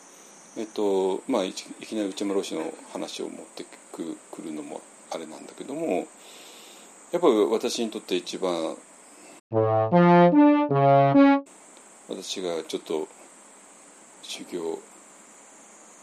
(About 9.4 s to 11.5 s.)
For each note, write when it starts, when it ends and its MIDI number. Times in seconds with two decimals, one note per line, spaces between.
9.53 9.85 45
9.92 10.26 53
10.33 10.62 62
10.70 11.13 49
11.15 11.34 61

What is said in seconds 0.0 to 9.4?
えっとまあいきなり内村氏の話を持ってくるのもあれなんだけどもやっぱり私にとって一番